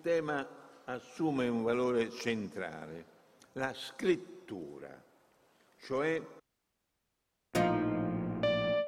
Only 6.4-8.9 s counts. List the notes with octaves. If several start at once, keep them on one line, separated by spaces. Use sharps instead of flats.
A#1 A2 F3 D#4 F4
D5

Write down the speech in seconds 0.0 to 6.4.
tema assume un valore centrale, la scrittura, cioè